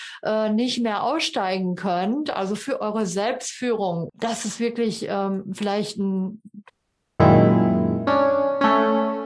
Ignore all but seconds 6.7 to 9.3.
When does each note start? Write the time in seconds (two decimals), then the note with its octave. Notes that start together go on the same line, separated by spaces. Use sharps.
7.20 F#2 A#2 D#3 G#3 E4
8.07 C#4 D4
8.61 A3 C#4